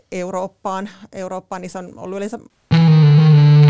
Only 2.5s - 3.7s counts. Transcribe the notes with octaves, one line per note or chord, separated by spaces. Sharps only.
E3
D#3
D3
D#3
D3